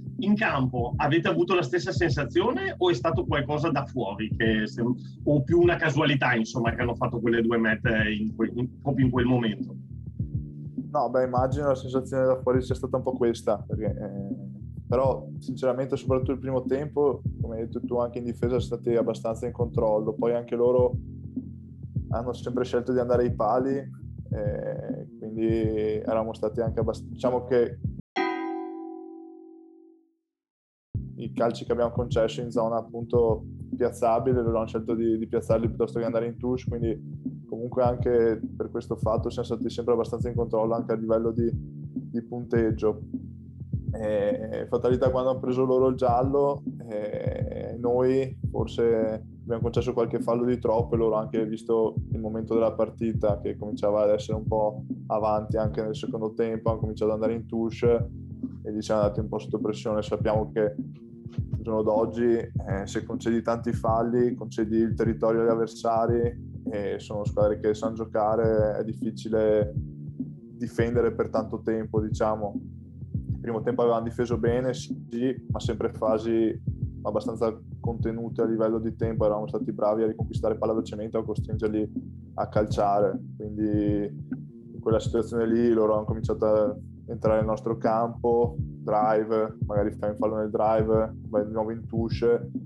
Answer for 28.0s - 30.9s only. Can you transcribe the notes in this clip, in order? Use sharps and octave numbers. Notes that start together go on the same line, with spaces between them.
C#4 E4 F#4 F#5 G5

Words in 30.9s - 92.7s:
i calci che abbiamo concesso in zona appunto piazzabile, loro hanno scelto di, di piazzarli piuttosto che andare in touch, quindi comunque anche per questo fatto siamo stati sempre abbastanza in controllo anche a livello di, di punteggio e fatalità quando hanno preso loro il giallo, eh, noi forse abbiamo concesso qualche fallo di troppo e loro anche visto il momento della partita che cominciava ad essere un po' avanti anche nel secondo tempo, hanno cominciato ad andare in touche e lì siamo andati un po' sotto pressione. Sappiamo che giorno d'oggi eh, se concedi tanti falli, concedi il territorio agli avversari e sono squadre che sanno giocare, è difficile difendere per tanto tempo, diciamo. Il primo tempo avevano difeso bene, sì, ma sempre fasi abbastanza contenute a livello di tempo, eravamo stati bravi a riconquistare palla velocemente o a costringerli a calciare, quindi in quella situazione lì loro hanno cominciato a entrare nel nostro campo, drive, magari fai un fallo nel drive, vai di nuovo in touche